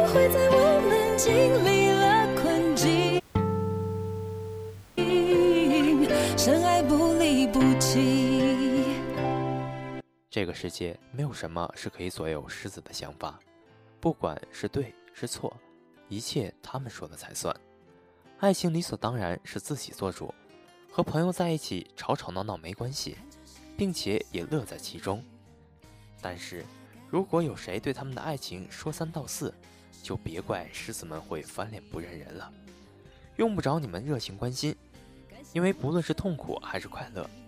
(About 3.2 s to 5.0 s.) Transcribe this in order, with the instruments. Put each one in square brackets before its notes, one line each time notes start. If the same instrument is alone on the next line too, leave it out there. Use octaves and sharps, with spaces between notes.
[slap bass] G2 C3 F3 [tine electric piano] A4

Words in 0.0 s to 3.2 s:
会在我们经历